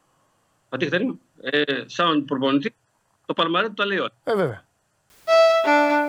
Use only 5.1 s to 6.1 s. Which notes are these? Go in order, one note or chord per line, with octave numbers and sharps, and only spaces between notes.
E5
D4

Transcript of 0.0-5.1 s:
Πατή Χτερή, ε, σαν προπονητή, το παλμαρέ του τα λέει όλα. Ε, βέβαια.